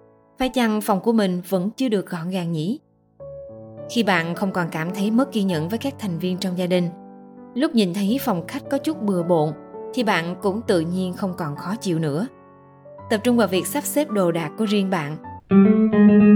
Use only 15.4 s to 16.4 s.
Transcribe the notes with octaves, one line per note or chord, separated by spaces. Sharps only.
G3
A3
G#3
G#3
G#3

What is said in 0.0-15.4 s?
Phải chăng phòng của mình vẫn chưa được gọn gàng nhỉ? Khi bạn không còn cảm thấy mất kiên nhẫn với các thành viên trong gia đình, lúc nhìn thấy phòng khách có chút bừa bộn thì bạn cũng tự nhiên không còn khó chịu nữa. Tập trung vào việc sắp xếp đồ đạc của riêng bạn.